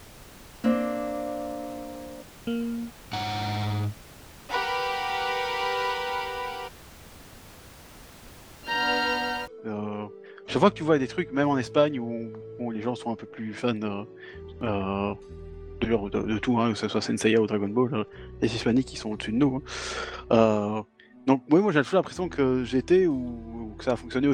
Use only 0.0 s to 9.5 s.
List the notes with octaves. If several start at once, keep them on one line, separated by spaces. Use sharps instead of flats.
A#3 C4 D4
A#3
G#2 F#5 A#5
G4 A#4 B4 F#5 B5
B3 D4 A#5 F6 G6